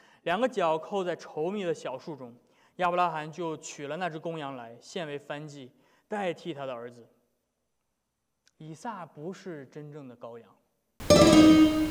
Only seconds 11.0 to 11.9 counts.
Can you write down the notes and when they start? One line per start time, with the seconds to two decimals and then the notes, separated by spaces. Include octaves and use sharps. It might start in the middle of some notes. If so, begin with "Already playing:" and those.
11.10 D5
11.16 E5
11.21 E4
11.27 D#5
11.33 D#4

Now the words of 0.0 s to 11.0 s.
两个角扣在稠密的小树中。亚伯拉罕就取了那只公羊来，献为燔祭，代替他的儿子。以撒不是真正的羔羊，